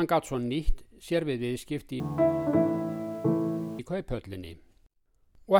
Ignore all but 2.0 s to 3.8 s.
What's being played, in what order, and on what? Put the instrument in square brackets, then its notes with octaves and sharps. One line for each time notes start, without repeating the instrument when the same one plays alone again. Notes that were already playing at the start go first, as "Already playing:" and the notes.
Already playing: [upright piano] E2 D3 A3
E4
D4
A2 E3 A3 E4
A2 E3 A3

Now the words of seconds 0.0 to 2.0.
hann gatt svo nýtt sér við viðskipti